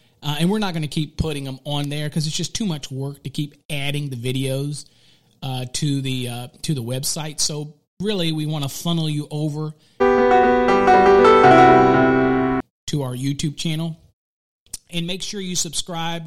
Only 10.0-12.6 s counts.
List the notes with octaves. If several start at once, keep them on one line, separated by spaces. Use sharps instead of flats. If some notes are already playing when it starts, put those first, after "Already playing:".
Already playing: B3 G4
B3
F#4
B3
G3 G4
F#4
G3
G4
B3
A4
C3 F#4
E4
F#4
G3
C3